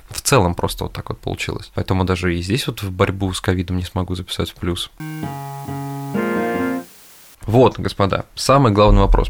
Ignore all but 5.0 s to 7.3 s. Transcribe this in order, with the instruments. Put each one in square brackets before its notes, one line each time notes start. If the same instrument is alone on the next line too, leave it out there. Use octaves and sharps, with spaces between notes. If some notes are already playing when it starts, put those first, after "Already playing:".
Already playing: [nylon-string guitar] D#3
C#3
C#3
[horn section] A#2 F3 A#3 F4 [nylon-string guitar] G#3
[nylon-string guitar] D#4
C#4
C4